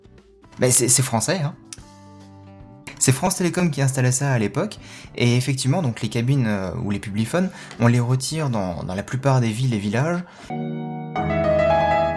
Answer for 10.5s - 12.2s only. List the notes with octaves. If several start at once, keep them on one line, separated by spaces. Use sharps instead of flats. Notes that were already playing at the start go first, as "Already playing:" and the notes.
Already playing: D#3 F#3 A#3 F#5
E2 D#3 G#3 F#5
E5
D#5
E5
G#5
G#5
E5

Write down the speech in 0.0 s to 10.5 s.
Ben, c'est c'est français, hein. C'est France Télécom qui installait ça à l'époque, et effectivement, donc les cabines euh, ou les publiphones, on les retire dans, dans la plupart des villes et villages,